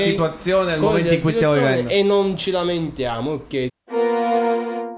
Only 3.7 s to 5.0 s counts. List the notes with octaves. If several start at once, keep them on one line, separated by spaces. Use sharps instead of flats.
A#3 B3 F4 A#4